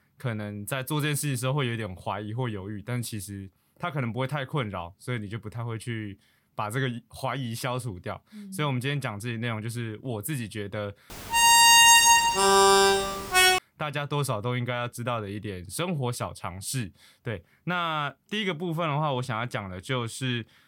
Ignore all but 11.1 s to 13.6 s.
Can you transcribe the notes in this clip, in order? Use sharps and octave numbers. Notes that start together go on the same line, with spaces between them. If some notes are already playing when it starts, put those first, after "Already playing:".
A#5
G3
F#4